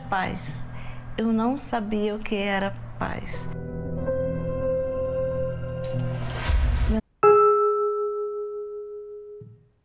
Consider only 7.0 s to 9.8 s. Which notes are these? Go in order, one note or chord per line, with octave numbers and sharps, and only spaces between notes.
G#4 E6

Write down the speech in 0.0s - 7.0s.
paz. Eu não sabia o que era paz. Meu